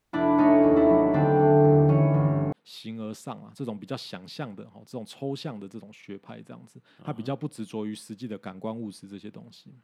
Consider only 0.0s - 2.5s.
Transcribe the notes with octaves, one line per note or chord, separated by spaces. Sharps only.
F1 D4 E4
A3 C#4 D#4
D#2
D4 E4
F#3
D3 C4 D4
A3
D#2
E3 C#4
G1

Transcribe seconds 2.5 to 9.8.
形而上啊，这种比较想象的哈，这种抽象的这种学派这样子，他比较不执着于实际的感官物质这些东西。